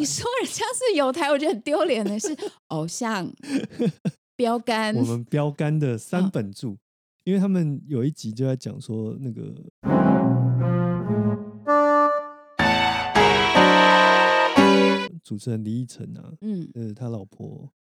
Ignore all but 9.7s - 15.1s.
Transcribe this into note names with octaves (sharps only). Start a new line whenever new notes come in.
D3 E3 F#3 G#3 C4 C#4
B2
F3
A2 G#3
D4 D5
A1 E2 F#5 A5 A6
G1 C2 E4 F#4 G#4 A#4
F#3 D4 C5 D#5 A5
G3 C#4 B4 C#5